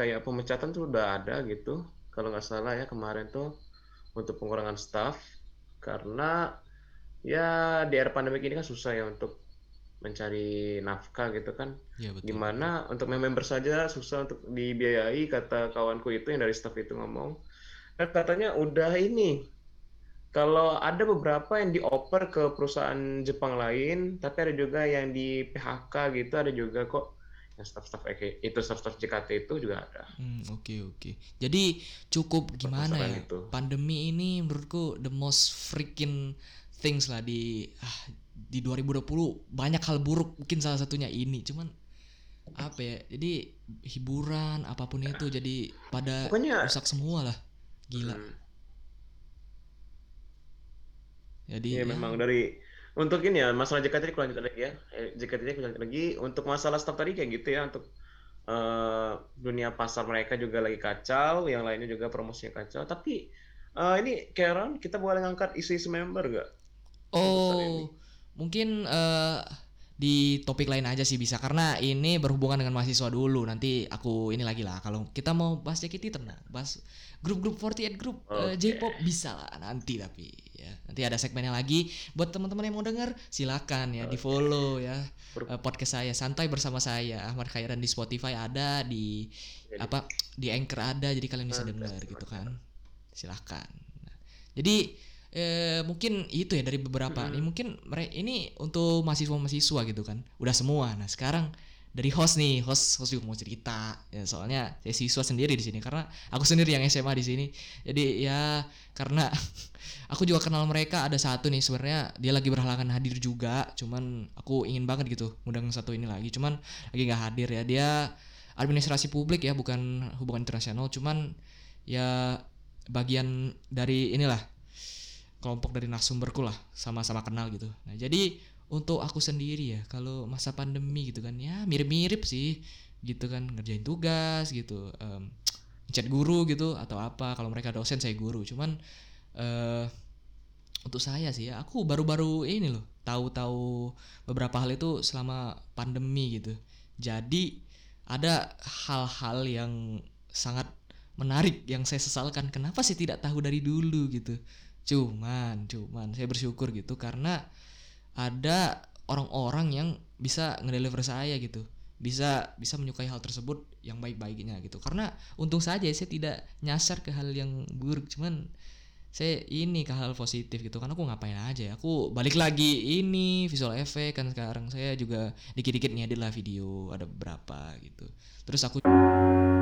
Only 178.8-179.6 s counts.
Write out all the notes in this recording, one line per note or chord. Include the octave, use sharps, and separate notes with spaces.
F#2 F#3